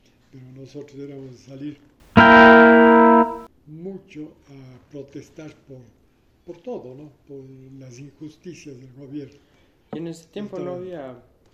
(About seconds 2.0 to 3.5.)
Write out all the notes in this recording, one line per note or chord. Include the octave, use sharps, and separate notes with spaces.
A#3 E4 A#4 G5